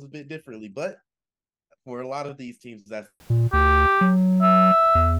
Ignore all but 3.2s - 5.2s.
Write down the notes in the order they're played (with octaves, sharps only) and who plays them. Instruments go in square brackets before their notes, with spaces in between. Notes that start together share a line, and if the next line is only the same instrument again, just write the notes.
[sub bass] A#2
[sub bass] D2 [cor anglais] G4
[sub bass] F#3
[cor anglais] E5
[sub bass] E2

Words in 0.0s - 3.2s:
a bit differently. But for a lot of these teams, that's